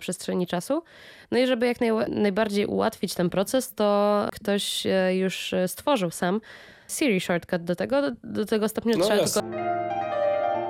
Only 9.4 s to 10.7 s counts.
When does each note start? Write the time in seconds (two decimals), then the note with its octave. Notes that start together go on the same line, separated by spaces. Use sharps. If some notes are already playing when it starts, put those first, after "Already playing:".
Already playing: A2 F3
9.52 D#5
9.58 F5
9.90 G5
10.01 D#5
10.12 D5
10.23 D#5
10.34 F5
10.43 G5
10.54 A#2 A5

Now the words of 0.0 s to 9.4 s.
przestrzeni czasu. No i żeby jak naj, najbardziej ułatwić ten proces, to ktoś już stworzył sam Siri Shortcut do tego, do, do tego stopnia no, trzeba ja tylko...